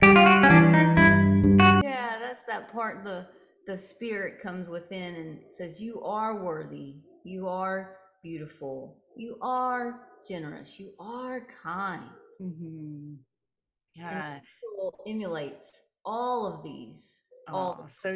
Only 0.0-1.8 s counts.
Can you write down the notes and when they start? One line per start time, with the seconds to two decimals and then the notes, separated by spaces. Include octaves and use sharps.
0.02 G3 G4
0.16 F4
0.26 F#4
0.43 C#4
0.50 E3 D4
0.74 D#4
0.97 G2 E4
1.44 G2
1.60 F#4